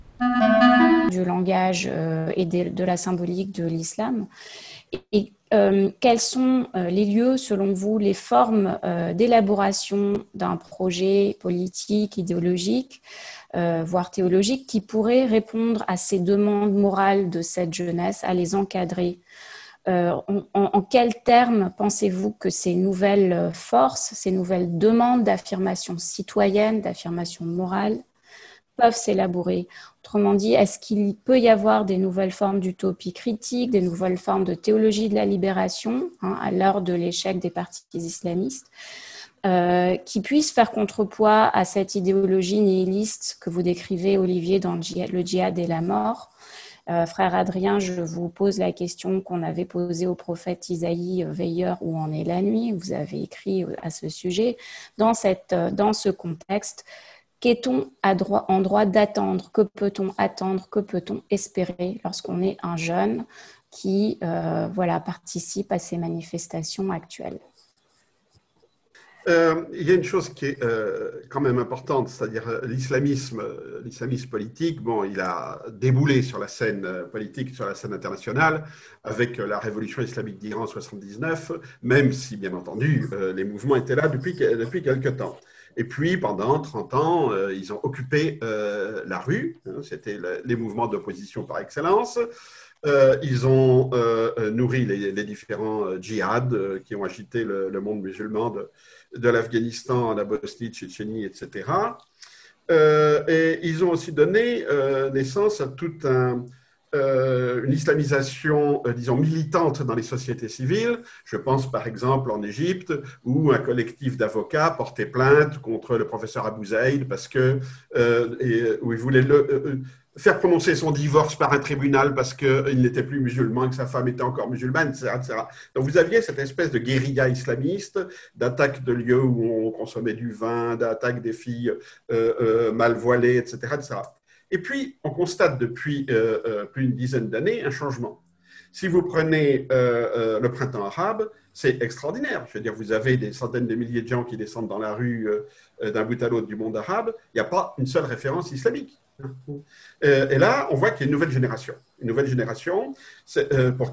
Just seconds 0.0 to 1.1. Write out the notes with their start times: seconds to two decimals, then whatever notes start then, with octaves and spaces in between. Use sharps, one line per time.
0.21 B3
0.34 B3
0.40 A3
0.61 B3
0.79 E4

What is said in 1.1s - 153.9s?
du langage et de, la symbolique de l'islam. Et, quels sont les lieux, selon vous, les formes d'élaboration d'un projet politique, idéologique, voire théologique, qui pourraient répondre à ces demandes morales de cette jeunesse, à les encadrer? Euh, en, quels termes pensez-vous que ces nouvelles forces, ces nouvelles demandes d'affirmation citoyenne, d'affirmation morale, peuvent s'élaborer? Autrement dit, est-ce qu'il peut y avoir des nouvelles formes d'utopie critique, des nouvelles formes de théologie de la libération, hein, à l'heure de l'échec des partis islamistes, euh, qui puissent faire contrepoids à cette idéologie nihiliste que vous décrivez, Olivier, dans le djihad et la mort? Euh, frère Adrien, je vous pose la question qu'on avait posée au prophète Isaïe, euh, veilleur, où en est la nuit Vous avez écrit à ce sujet. Dans, cette, dans ce contexte, qu'est-on en droit d'attendre? Que peut-on attendre? Que peut-on espérer lorsqu'on est un jeune qui voilà, participe à ces manifestations actuelles? Euh, il y a une chose qui est euh, quand même importante, c'est-à-dire euh, l'islamisme, l'islamisme politique. Bon, il a déboulé sur la scène politique, sur la scène internationale, avec la révolution islamique d'Iran en 79, même si, bien entendu, les mouvements étaient là depuis, depuis quelque temps. Et puis, pendant 30 ans, ils ont occupé la rue. Hein, c'était les mouvements d'opposition par excellence. ils ont nourri les, différents djihad qui ont agité le, monde musulman de, de l'Afghanistan à la Bosnie, Tchétchénie, etc. Euh, et ils ont aussi donné euh, naissance à toute euh, une islamisation, disons, militante dans les sociétés civiles. Je pense par exemple en Égypte, où un collectif d'avocats portait plainte contre le professeur Abou Zaïd parce que, où il voulait faire prononcer son divorce par un tribunal parce qu'il n'était plus musulman, que sa femme était encore musulmane, etc., Donc vous aviez cette espèce de guérilla islamiste, d'attaque de lieux où on consommait du vin, d'attaque des filles euh, euh, mal voilées, etc., etc., Et puis, on constate depuis euh, plus d'une dizaine d'années un changement. Si vous prenez le printemps arabe, c'est extraordinaire. Je veux dire, vous avez des centaines de milliers de gens qui descendent dans la rue d'un bout à l'autre du monde arabe. Il n'y a pas une seule référence islamique. Euh, et là, on voit qu'il y a une nouvelle génération. Une nouvelle génération euh, pour